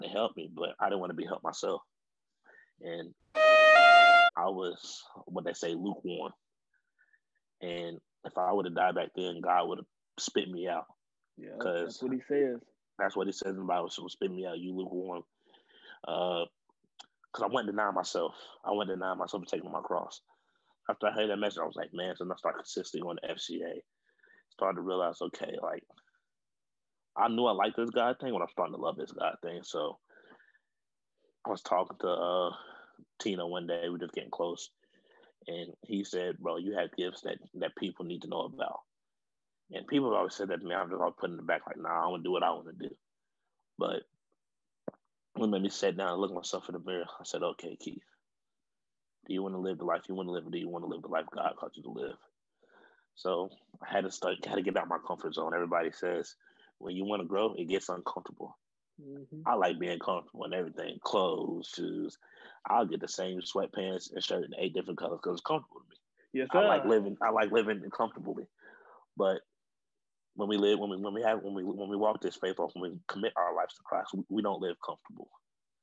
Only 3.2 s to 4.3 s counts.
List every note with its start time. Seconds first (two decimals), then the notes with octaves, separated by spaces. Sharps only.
3.37 D#5
3.76 F5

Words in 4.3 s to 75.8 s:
I was what they say lukewarm. And if I would have died back then, God would have spit me out. Yeah, that's what He says. That's what He says in the Bible. So spit me out, you lukewarm. Uh, because I went to deny myself. I went to deny myself to taking my cross. After I heard that message, I was like, man, so I started consistently on to FCA. Started to realize, okay, like I knew I liked this God thing when I'm starting to love this God thing. So I was talking to uh, Tino one day. We were just getting close, and he said, "Bro, you have gifts that that people need to know about." And people have always said that to me. I'm just all putting it back like, "Nah, I want to do what I want to do." But when made me sit down and look myself in the mirror. I said, okay, Keith, do you want to live the life you want to live, or do you want to live the life God called you to live? So I had to start, had to get out my comfort zone. Everybody says when you want to grow, it gets uncomfortable. Mm-hmm. I like being comfortable and everything, clothes, shoes. I'll get the same sweatpants and shirt in eight different colors because it's comfortable to me. Yes, sir. I like living. I like living comfortably, but when we live, when we when we have when we when we walk this faith off, when we commit our lives to Christ, we, we don't live comfortable.